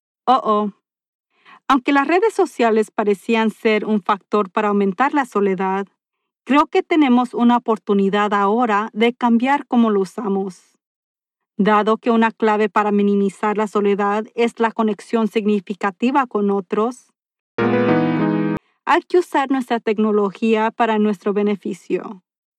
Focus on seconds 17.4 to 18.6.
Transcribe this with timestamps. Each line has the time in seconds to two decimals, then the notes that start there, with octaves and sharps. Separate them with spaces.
17.58 A#2 G#3 B3 A#4
17.73 B4
17.88 E3 B3 D#4
18.17 E3 G#3 D#4